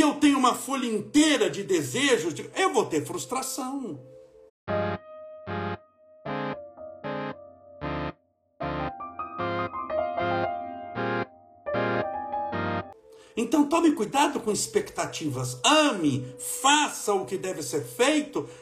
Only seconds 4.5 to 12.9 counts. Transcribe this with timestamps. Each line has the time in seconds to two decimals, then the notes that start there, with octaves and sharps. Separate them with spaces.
4.67 G2 F3 G#3 D#5
5.47 G2 F3 G#3
6.25 D3 G#3 C4 F5
6.51 D5
6.77 D#5
7.04 D3 G#3 C4 D5
7.81 D2 D3 F3 C4 D#4
8.60 D2 D3 F3 C4 D#4 F5
8.79 G5
9.00 D6
9.19 D#6
9.38 G#2 F3 C4 F4 C5 D6
9.59 D#6
9.73 C6
9.78 D6
9.90 D#5
9.98 F5
10.17 G#2 F3 C4 F4 C5 F5
10.31 G5
10.43 F5
10.95 A#2 G3 C4 F4 G#4
11.66 D5
11.74 A#2 G3 C4 F4 G#4 D#5
11.94 D#5
12.03 G5
12.14 G#5
12.32 G#5
12.52 G2 F3 A#3 D#4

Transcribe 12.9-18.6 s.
Então tome cuidado com expectativas. Ame, faça o que deve ser feito